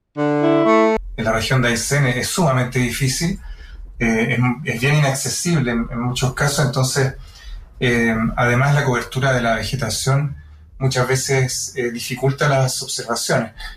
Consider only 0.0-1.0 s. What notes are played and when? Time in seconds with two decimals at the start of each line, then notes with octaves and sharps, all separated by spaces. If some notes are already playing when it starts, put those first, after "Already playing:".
0.17 D3
0.41 E4
0.65 A3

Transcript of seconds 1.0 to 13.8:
en la región de Aysén, es sumamente difícil, eh, es, bien inaccesible en, muchos casos, entonces em, además la cobertura de la vegetación muchas veces eh, dificulta las observaciones.